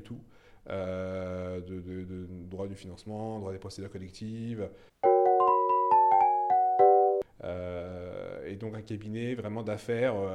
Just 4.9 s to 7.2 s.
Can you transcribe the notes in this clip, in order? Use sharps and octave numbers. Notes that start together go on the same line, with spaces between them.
F#4 A#4 C#5 G5
F#5
C6
B5
B5
A5
G5
G#5
F#5
G4 B4 D5 F#5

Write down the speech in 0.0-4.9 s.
tout. de, de, droit du financement, droit des procédures collectives,